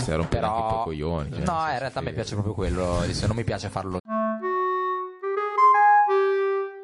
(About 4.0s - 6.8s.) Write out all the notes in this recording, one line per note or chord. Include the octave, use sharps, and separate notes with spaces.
A3
F#4
G4
G#4
C6
G#5
G4